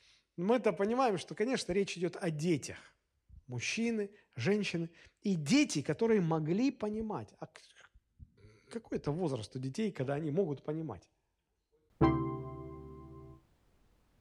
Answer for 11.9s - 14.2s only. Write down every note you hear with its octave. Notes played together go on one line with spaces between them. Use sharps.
D2 C3 E4 G4 C6